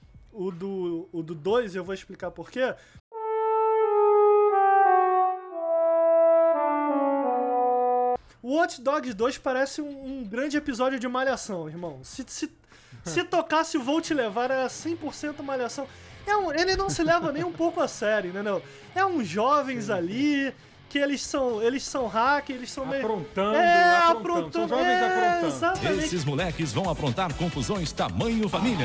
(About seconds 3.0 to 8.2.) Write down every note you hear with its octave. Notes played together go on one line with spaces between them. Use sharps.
A4
G#4
G4
F#4
E4
D4
C#4
B3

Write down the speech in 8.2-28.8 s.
O Watch Dogs 2 parece um, um grande episódio de Malhação, irmão. Se, se, se tocasse o Vou Te Levar, era 100% Malhação. É um- ele não se leva nem um pouco a sério, entendeu? É uns jovens ali, que eles são, eles são hack, eles são meio... Aprontando, é, aprontando. São jovens é, aprontando. Exatamente. Esses moleques vão aprontar confusões tamanho família.